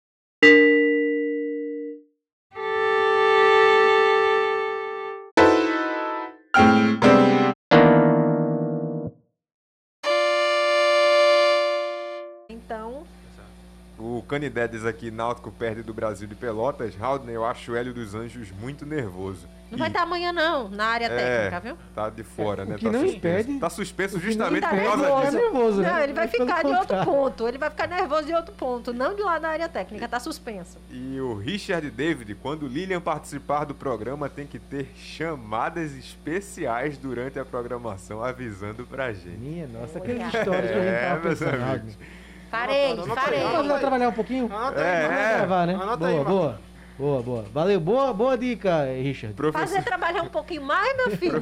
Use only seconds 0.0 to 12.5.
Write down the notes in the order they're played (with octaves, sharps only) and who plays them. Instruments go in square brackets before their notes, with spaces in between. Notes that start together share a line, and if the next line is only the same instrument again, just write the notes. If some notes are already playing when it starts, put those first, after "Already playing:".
[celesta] D4 A#4 B6 F7
[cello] G4 A4
[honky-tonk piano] D#4 E4 F#4 A4 B4 C5
A2 G#3 C4 G5 F6
C3 G3 G#3 B3 C4 D4
[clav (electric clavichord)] D#3 E3 A#3 B3 D4
[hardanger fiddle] F4 D5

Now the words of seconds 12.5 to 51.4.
Então, o Canidé diz aqui, Náutico perde do Brasil de Pelotas. Haldner, eu acho o Hélio dos Anjos muito nervoso. não E- vai estar amanhã não, na área É, técnica, viu? Tá de fora, O né? que tá não suspenso. impede- Tá suspenso justamente não por causa Tá disso. nervoso, né? Não, ele vai ficar de outro ponto. Ele vai ficar nervoso de outro ponto, não de lá da área técnica, tá suspenso. E o Richard David, quando o Lilian participar do programa, tem que ter chamadas especiais durante a programação, avisando pra gente. Minha nossa, aquelas histórias que a gente É, meus pensando, amigos. Farei, Anota anota Vamos lá trabalhar um pouquinho? Anota É, aí, Vamos mano. gravar, né? Anota boa, aí, boa. Boa, boa. Valeu, boa, boa dica, Richard. Fazer Professor, trabalhar um pouquinho mais, meu filho.